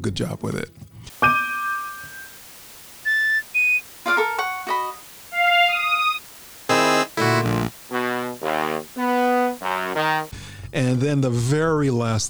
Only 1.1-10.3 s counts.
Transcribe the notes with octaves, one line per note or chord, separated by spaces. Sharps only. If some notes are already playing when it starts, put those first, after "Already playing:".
D6 G6 D#7
A6
D#7
F4 D5 F5 D6
A4 A#4
F#5 C#6
F#4 D#5 B5
F5
D#6
D#3 C4 E4 G#4 E6
A#2 D3 A3 E4 F#4
A#1
B2
D#2
B3
F#2
D#3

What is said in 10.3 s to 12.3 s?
And then the very last